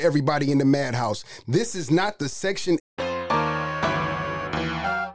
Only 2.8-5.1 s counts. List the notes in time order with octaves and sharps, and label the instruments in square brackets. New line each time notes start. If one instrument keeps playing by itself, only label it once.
[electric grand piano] F2 [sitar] B3 F4 C5
[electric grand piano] D#2 D#3 [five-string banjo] A#3 D5 A5 [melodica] C#5
[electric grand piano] G1 D2 D6 [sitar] D#3 F#3 [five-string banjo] B4 E5
[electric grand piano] D#2 E3
[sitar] F#3 [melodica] F5 [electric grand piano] G5